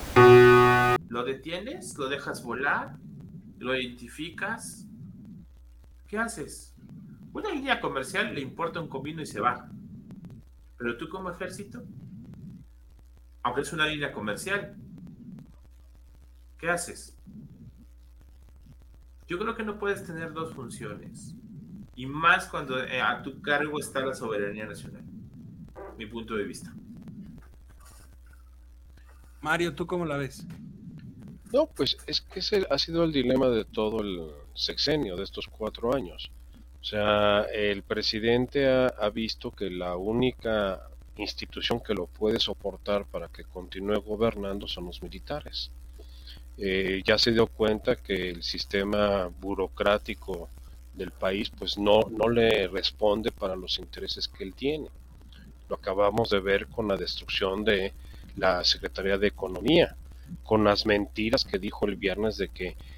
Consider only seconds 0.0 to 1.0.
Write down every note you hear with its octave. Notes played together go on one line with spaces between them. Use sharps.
B2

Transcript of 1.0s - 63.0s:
¿Lo detienes? ¿Lo dejas volar? ¿Lo identificas? ¿Qué haces? Una línea comercial le importa un comino y se va. Pero tú como ejército, aunque es una línea comercial, ¿qué haces? Yo creo que no puedes tener dos funciones. Y más cuando eh, a tu cargo está la soberanía nacional. Mi punto de vista. Mario, ¿tú cómo la ves? No, pues es que ese ha sido el dilema de todo el sexenio de estos cuatro años. O sea, el presidente ha, visto que la única institución que lo puede soportar para que continúe gobernando son los militares. Eh, ya se dio cuenta que el sistema burocrático del país, pues no, no le responde para los intereses que él tiene. Lo acabamos de ver con la destrucción de la Secretaría de Economía, con las mentiras que dijo el viernes de que